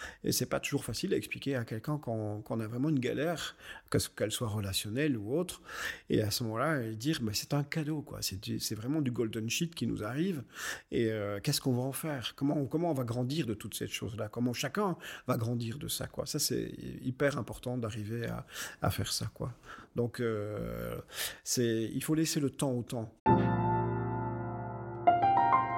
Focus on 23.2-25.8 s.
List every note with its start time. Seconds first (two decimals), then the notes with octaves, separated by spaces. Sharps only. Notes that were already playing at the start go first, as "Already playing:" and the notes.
23.26 C2 A#2 F3 A5
25.07 F5
25.22 G5
25.37 A#5
25.53 C6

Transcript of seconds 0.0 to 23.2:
Et c'est pas toujours facile à expliquer à quelqu'un qu'on a vraiment une galère, qu'elle soit relationnelle ou autre. Et à ce moment-là, dire, c'est un cadeau, quoi. C'est vraiment du golden sheet qui nous arrive. Et euh, qu'est-ce qu'on va en faire? Comment, comment on va grandir de toutes ces choses-là? Comment chacun va grandir de ça, quoi? Ça, c'est hyper important d'arriver à, à, faire ça, quoi. Donc, euh, il faut laisser le temps au temps.